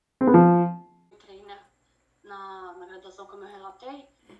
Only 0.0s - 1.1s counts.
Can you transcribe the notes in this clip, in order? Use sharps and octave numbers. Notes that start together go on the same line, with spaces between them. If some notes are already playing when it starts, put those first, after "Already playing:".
C4
B3
F3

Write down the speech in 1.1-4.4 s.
entrei né, na, na graduação, como eu relatei,